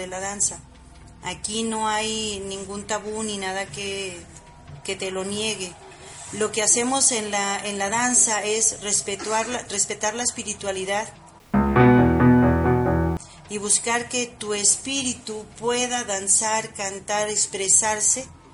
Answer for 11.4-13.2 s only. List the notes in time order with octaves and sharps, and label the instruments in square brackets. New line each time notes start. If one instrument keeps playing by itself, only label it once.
[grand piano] C#2
B2 B3
E2
B2 B3
E2
B2 B3
E2